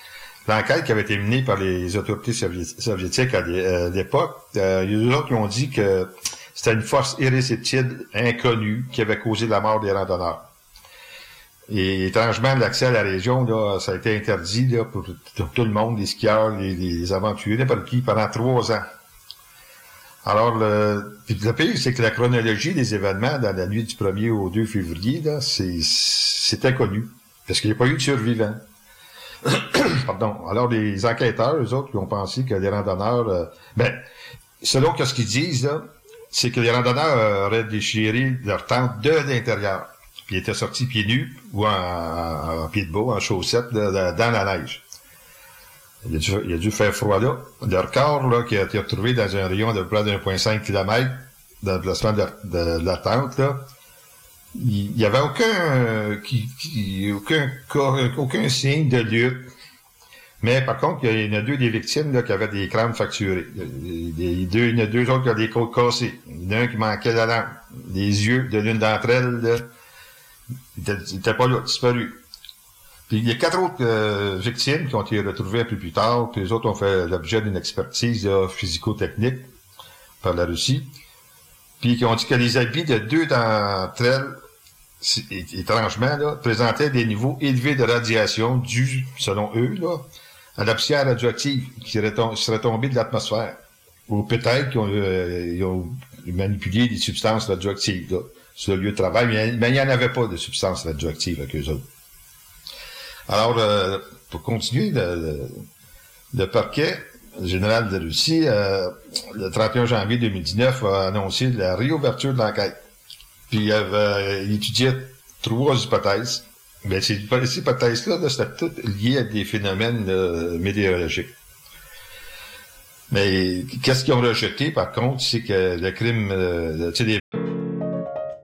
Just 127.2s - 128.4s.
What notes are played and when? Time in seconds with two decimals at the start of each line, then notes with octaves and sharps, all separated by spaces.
127.34 C#3 F3 A3 A#4
127.81 D#5
127.93 C#5
128.06 F5
128.16 D#5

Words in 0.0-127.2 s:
L'enquête qui avait été menée par les autorités sovié- soviétiques à euh, l'époque, euh, il y a d'autres qui ont dit que c'était une force irrésistible inconnue qui avait causé la mort des randonneurs. Et étrangement, l'accès à la région, là, ça a été interdit pour tout, le monde, les skieurs, les, les aventuriers, n'importe qui, pendant trois ans. Alors, le, pire, c'est que la chronologie des événements dans la nuit du 1er au 2 février, c'est inconnu. Parce qu'il n'y a pas eu de survivants. Pardon. Alors, les enquêteurs, eux autres, ils ont pensé que les randonneurs, euh, ben, selon ce qu'ils disent, c'est que les randonneurs euh, auraient déchiré leur tente de l'intérieur. Puis ils étaient sortis pieds nus ou en, en, en pieds de beau, en chaussettes, dans la neige. Il a, dû, faire froid là. Leur corps, là, qui a été retrouvé dans un rayon de près d'1,5 km dans le placement de, de- de la tente, là, il n'y avait aucun, euh, aucun, aucun signe de lutte. Mais par contre, il y en a deux des victimes là, qui avaient des crânes fracturés. Il y il deux- il y en a deux autres qui ont des côtes cassées. Il y en a un qui manquait la langue. Les yeux de l'une d'entre elles, là, ils étaient pas là, disparus. Puis il y a quatre autres euh, victimes qui ont été retrouvées un peu plus tard, puis les autres ont fait l'objet d'une expertise physico-technique par la Russie, puis qui ont dit que les habits de deux d'entre elles, étrangement, là, présentaient des niveaux élevés de radiation dus, selon eux, à la poussière radioactive qui serait, tom- serait tombée de l'atmosphère. Ou peut-être qu'ils ont, euh, manipulé des substances radioactives sur le lieu de travail, mais, il n'y en avait pas de substances radioactives avec eux autres. Alors, euh, pour continuer, le parquet général de Russie, euh, le 31 janvier 2019, a annoncé la réouverture de l'enquête. Puis il, avait, il étudiait trois hypothèses. Mais ces hypo- ces hypothèses-là, là, c'était toutes liées à des phénomènes euh, météorologiques. Mais qu'est-ce qu'ils ont rejeté, par contre, c'est que le crime, euh, tu sais, les